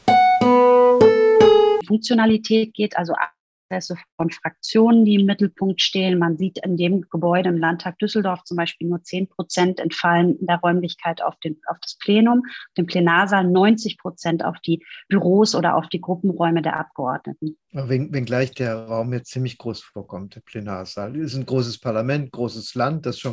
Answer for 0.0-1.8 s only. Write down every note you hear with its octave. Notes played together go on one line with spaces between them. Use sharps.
F#5
B3
A4
G#4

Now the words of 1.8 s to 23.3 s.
Funktionalität geht, also Prozesse von Fraktionen, die im Mittelpunkt stehen. Man sieht in dem Gebäude im Landtag Düsseldorf zum Beispiel nur 10 Prozent entfallen in der Räumlichkeit auf, den, auf das Plenum, den Plenarsaal 90 Prozent auf die Büros oder auf die Gruppenräume der Abgeordneten. Wenn, wenngleich der Raum jetzt ziemlich groß vorkommt, der Plenarsaal. Es ist ein großes Parlament, großes Land, das ist schon